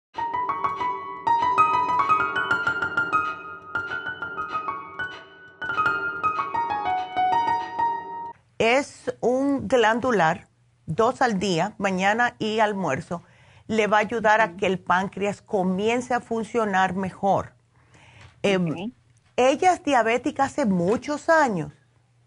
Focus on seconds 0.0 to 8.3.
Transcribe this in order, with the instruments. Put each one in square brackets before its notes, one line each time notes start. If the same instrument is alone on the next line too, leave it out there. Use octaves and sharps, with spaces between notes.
[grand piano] A#5
B5
C#6
C#6
B5
A#5
B5
D#6
B5
B5
C#6
D#6
F6
F#6
F6
F6
F6
F6
D#6
F6
F#6
F#6
F6
D#6
D#6
C#6
F#6
F#6
F6
D#6
F6
D#6
C#6
A#5
G#5
F#5
F#5
A#5
A#5
A#5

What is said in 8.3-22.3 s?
es un glandular, dos al día, mañana y almuerzo, le va a ayudar a que el páncreas comience a funcionar mejor. Em, ella es diabética hace muchos años.